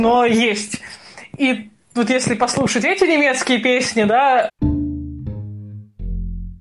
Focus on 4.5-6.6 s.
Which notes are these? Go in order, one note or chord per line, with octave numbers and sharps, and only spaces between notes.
D#2 C3 G#3 D4
G#2
F1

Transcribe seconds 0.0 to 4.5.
но есть. И вот если послушать эти немецкие песни, да,